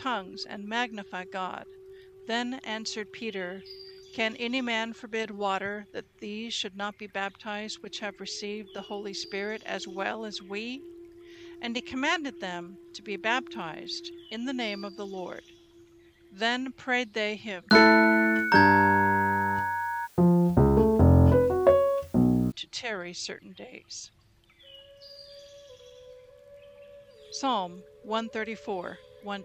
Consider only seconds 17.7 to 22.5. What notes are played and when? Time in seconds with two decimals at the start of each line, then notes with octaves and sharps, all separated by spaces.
17.71 A3 E4 A4 F#6 C#7
18.52 G2 A#5 G6 G#6
20.18 F3
20.57 C#2
20.77 A3
20.99 F1
21.32 B4
21.50 F#4
21.67 C#5
22.14 B1